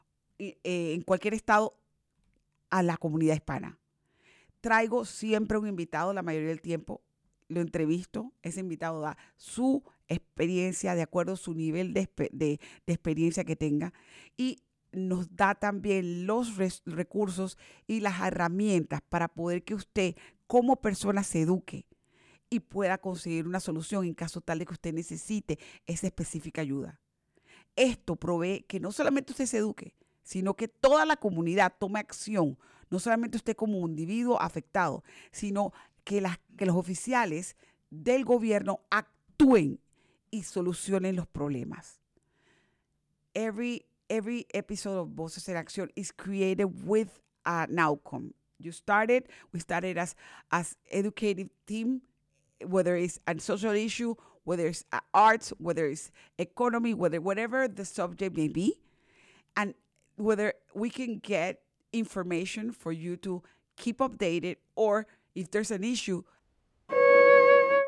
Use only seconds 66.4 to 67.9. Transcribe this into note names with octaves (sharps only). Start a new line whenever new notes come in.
B4 C#5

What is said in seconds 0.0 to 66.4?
eh, en cualquier estado a la comunidad hispana. Traigo siempre un invitado, la mayoría del tiempo lo entrevisto, ese invitado da su experiencia de acuerdo a su nivel de, de experiencia que tenga y nos da también los recursos y las herramientas para poder que usted como persona se eduque y pueda conseguir una solución en caso tal de que usted necesite esa específica ayuda. Esto provee que no solamente usted se eduque, sino que toda la comunidad tome acción, no solamente usted como individuo afectado, sino que, que los oficiales del gobierno actúen y solucionen los problemas. Every every episode of Voces in Action is created with an outcome. You started, we started as as educative team, whether it's a social issue, whether it's uh, arts, whether it's economy, whether whatever the subject may be, and whether we can get information for you to keep updated or if there's an issue,